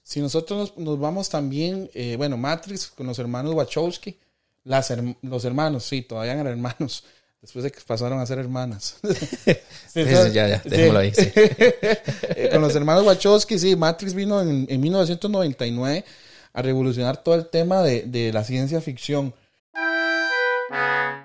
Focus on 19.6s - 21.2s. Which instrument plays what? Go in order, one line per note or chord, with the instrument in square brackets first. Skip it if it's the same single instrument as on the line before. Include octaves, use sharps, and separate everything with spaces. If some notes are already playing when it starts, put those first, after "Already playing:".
[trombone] E4 [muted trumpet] G5
[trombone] B4
[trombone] C#3 [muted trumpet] B3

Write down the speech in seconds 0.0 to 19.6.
Si nosotros nos, vamos también, eh, bueno, Matrix con los hermanos Wachowski, las los hermanos, sí, todavía eran hermanos. Después de que pasaron a ser hermanas. ya, ya, déjalo ahí. con los hermanos Wachowski, sí, Matrix vino en, en 1999 a revolucionar todo el tema de, de la ciencia ficción.